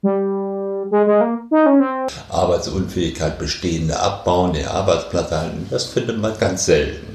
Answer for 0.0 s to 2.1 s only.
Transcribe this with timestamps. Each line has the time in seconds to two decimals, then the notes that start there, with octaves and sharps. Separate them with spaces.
0.03 G3
0.91 G#3
1.06 G#3
1.21 A#3
1.51 D#4
1.66 C#4
1.80 C4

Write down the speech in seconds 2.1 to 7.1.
Arbeitsunfähigkeit bestehende abbauen, den Arbeitsplatz halten, das findet man ganz selten.